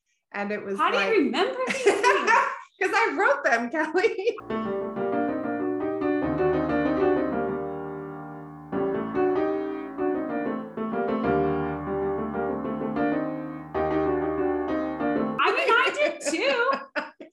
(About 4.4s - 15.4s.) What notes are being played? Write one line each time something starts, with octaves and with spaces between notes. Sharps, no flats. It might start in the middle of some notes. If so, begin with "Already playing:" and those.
Already playing: A#1 A2
A3
G3
A3
G3 A#3
A#3 D4
C4 D#4
A#3 D4
D4 F#4
D#4 G4
D4 F#4
D#2 D3 C4 D#4
D4 F#4
C4 D#4
A#3 D4
C4 D#4
G4
D4 F#4
C4 D#4
G3 A#3
G3 A#3
A1 A2 G3
A3
D4 F#4
D#4 G4
D4 F#4
C4 D#4
A#3 D4
A3 C4
A3
G3 A#3
A3 C4
D#2 D3 G3 A#3
G3
G3
A3
G3 A#3
A3 C4
A3 C4
A3 C4
A#3 D4
C4 D#4
D#2 D#3 D#4 G4
D#4 G4
D4 F#4
D#4 G4
D4 F#4
C4 D#4
A#3 D4
A3 C4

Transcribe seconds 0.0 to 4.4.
And it was how like, do you remember these Because I wrote them, Kelly.